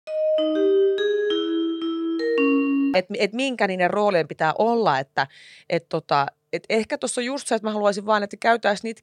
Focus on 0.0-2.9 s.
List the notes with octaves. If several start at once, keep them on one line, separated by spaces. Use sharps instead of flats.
D#5
D#4
G4
G#4
E4
E4
A#4
C#4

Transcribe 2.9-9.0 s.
Että et minkä niiden roolien pitää olla, että et tota, et ehkä tuossa on just se, että mä haluaisin vaan, että käytäisiin niitä